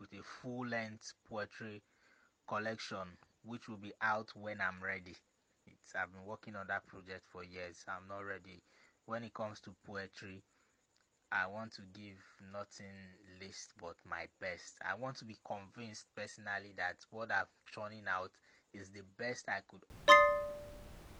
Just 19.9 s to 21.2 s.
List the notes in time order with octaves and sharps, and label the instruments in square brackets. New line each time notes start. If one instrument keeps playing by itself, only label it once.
[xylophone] D5 C6 D#6 A6 C7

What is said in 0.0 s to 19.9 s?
with a full length poetry collection, which will be out when I'm ready. It's, I've been working on that project for years. I'm not ready. When it comes to poetry, I want to give nothing least but my best. I want to be convinced personally that what I'm churning out is the best I could